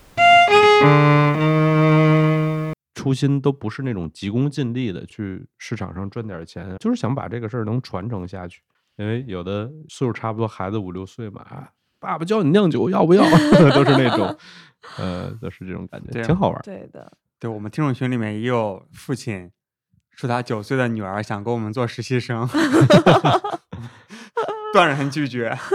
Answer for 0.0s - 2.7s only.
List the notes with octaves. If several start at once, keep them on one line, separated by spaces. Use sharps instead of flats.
F5
G#4
D3
D#3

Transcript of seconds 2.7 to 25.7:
初心都不是那种急功近利的去市场上赚点钱，就是想把这个事儿能传承下去。因为有的岁数差不多，孩子五六岁嘛，啊爸爸教你酿酒要不要？都是那种，呃，都是这种感觉，挺好玩儿。对的，对我们听众群里面也有父亲说他九岁的女儿想跟我们做实习生，断然拒绝，